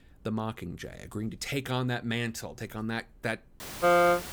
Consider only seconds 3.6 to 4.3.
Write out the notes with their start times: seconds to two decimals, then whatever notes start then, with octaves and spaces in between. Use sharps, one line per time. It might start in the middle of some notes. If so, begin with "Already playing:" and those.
3.83 F3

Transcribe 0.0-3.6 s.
the Mockingjay, agreeing to take on that mantle, take on that that